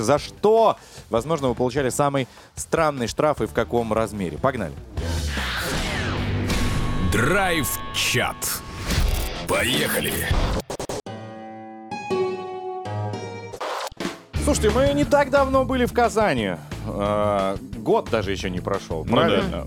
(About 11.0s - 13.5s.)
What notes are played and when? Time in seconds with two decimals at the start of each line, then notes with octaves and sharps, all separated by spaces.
11.06 A2
11.91 G#5
12.10 F#4
12.85 G#2
13.13 A#4